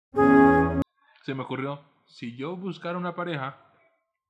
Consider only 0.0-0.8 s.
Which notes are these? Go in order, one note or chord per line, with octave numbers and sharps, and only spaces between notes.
E2 C#4 G#4